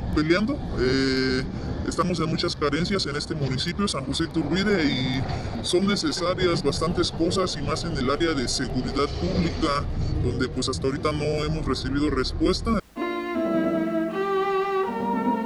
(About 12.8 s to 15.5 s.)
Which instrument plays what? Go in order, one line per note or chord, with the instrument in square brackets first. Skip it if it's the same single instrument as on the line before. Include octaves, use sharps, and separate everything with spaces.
[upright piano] A#3 D4 [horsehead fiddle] F4
[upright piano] A3 C4 [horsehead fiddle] E4
[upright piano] G3 A#3
F3 A3
A#3 D4
F3 A3
[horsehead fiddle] G4
[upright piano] G3 A#3 [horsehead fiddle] A#4
[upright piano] G3 A#3
A3 C4
A3 C4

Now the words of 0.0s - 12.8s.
peleando. Eh, estamos en muchas carencias en este municipio, San José Turbide, y son necesarias bastantes cosas y más en el área de seguridad pública, donde pues hasta ahorita no hemos recibido respuesta.